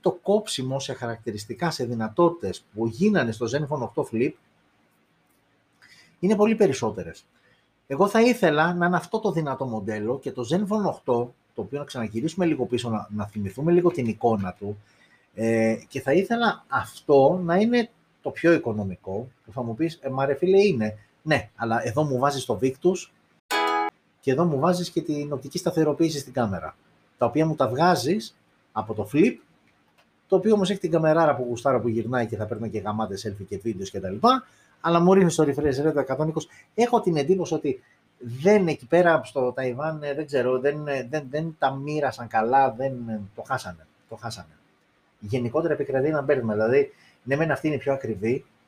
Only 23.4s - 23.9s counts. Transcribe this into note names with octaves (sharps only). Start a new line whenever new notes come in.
B3 E4 G#4 G#5
G#5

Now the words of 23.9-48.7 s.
και εδώ μου βάζεις και την οπτική σταθεροποίηση στην κάμερα. Τα οποία μου τα βγάζεις από το Flip, το οποίο όμως έχει την καμεράρα που γουστάρα που γυρνάει και θα παίρνει και γαμάτες selfie και βίντεος κτλ. Αλλά μου ρίχνεις στο refresh rate 120. Έχω την εντύπωση ότι δεν εκεί πέρα στο Ταϊβάν, ε, δεν ξέρω, δεν, ε, δεν, δεν τα μοίρασαν καλά, δεν, το χάσανε. Το χάσανε. Γενικότερα επικρατεί ένα μπέρδεμα. Δηλαδή, ναι, μεν αυτή είναι πιο ακριβή,